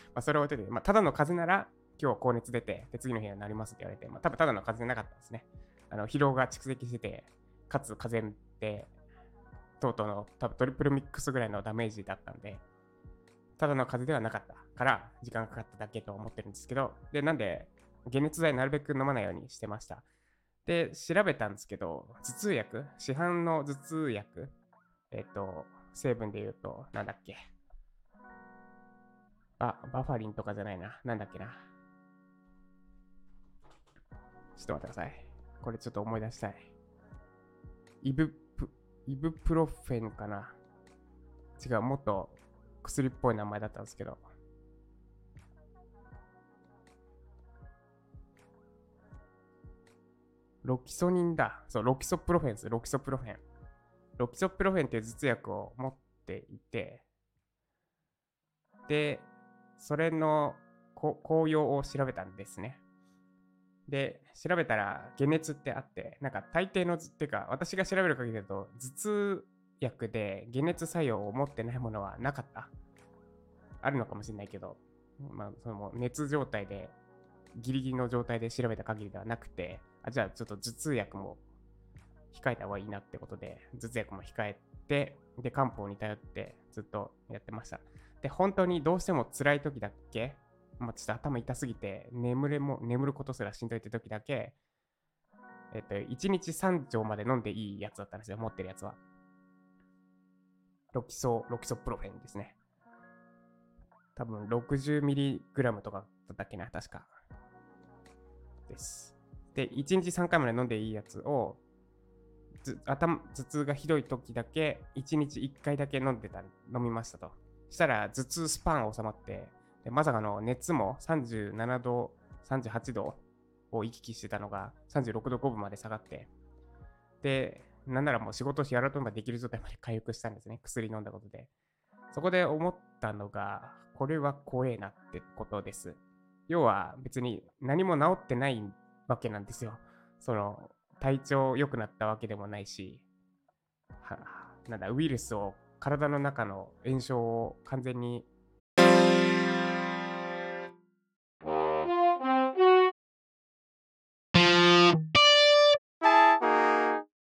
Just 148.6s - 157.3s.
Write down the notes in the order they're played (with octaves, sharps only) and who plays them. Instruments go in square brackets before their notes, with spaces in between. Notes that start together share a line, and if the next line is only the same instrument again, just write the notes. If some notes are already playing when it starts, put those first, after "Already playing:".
[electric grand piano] F3 G3 C4 F4
[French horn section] D#2
F4
C4
F#4
[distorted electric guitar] F3
D5
[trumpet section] E4 G#4 A5
A#3 D#4 F#4 G#4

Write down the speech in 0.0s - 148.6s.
あ、それを置いといて、まあ、ただの風邪なら今日高熱出て、で次の日はなりますって言われて、まあ、多分ただの風邪なかったんですね。あの疲労が蓄積してて、かつ風邪で、とうとうの多分トリプルミックスぐらいのダメージだったんで、ただの風邪ではなかったから時間がかかっただけと思ってるんですけど、で、なんで、解熱剤なるべく飲まないようにしてました。で、調べたんですけど、頭痛薬市販の頭痛薬えっと、成分で言うと、なんだっけあ、バファリンとかじゃないな。なんだっけな。ちょっと待ってください。これちょっと思い出したい。イブ、イブプロフェンかな。違う、もっと薬っぽい名前だったんですけど。ロキソニンだ。そう、ロキソプロフェンです。ロキソプロフェン。ロキソプロフェンって頭痛薬を持っていて、で、それの効用を調べたんですね。で、調べたら解熱ってあって、なんか大抵の、っていうか私が調べる限りだと、頭痛薬で解熱作用を持ってないものはなかった。あるのかもしれないけど、まあ、その熱状態で、ギリギリの状態で調べた限りではなくて、あじゃあちょっと頭痛薬も控えた方がいいなってことで、頭痛薬も控えて、で、漢方に頼ってずっとやってました。で、本当にどうしても辛い時だっけ、まあ、ちょっと頭痛すぎて、眠れも、眠ることすらしんどいって時だけ、えっと、1日3錠まで飲んでいいやつだったんですよ、持ってるやつは。ロキソ、ロキソプロフェンですね。多分 60mg とかだったっけな、確か。です。で、1日3回まで飲んでいいやつを、頭頭痛がひどい時だけ1日1回だけ飲んでた飲みましたと したら頭痛スパン収まって でまさかの熱も37度38度 を行き来してたのが36度5分まで下がって でなんならもう仕事しやろうとばできる状態まで回復したんですね。薬飲んだことで。そこで思ったのがこれは怖えなってことです。要は別に何も治ってないわけなんですよ。その、体調良くなったわけでもないし、はなんだ、ウイルスを体の中の炎症を完全に